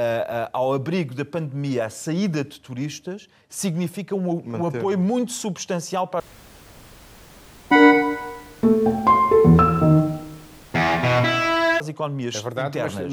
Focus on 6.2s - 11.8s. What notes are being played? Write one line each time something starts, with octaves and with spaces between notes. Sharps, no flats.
D4 A#4 F#5 B5
A3
G5
C6
A4
E2
E6
D#3
E2
B2
E4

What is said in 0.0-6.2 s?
ao abrigo da pandemia, a saída de turistas, significa um, um apoio muito substancial para